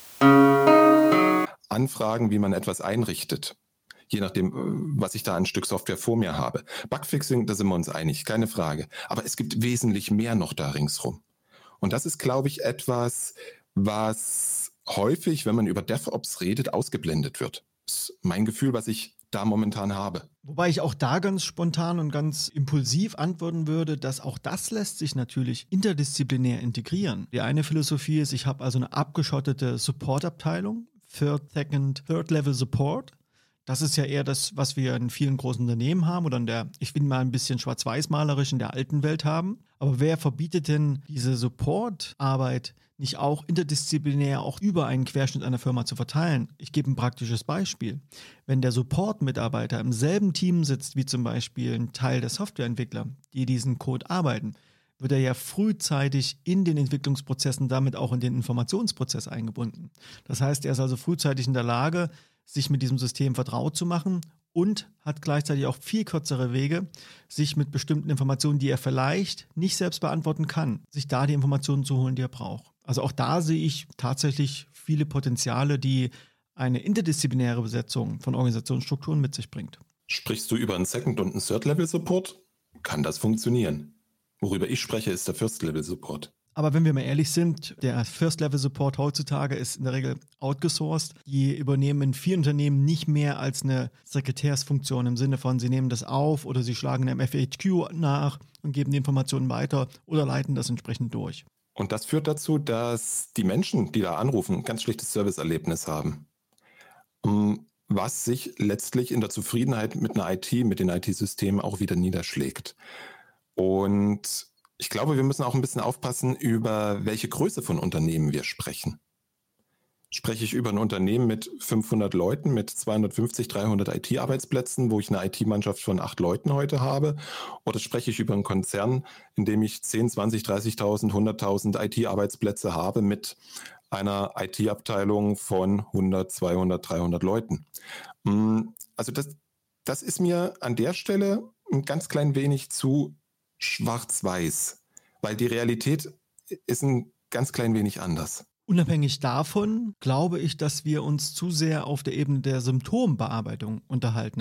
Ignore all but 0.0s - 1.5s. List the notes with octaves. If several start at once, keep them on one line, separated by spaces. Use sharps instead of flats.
C#3
D#4
F#3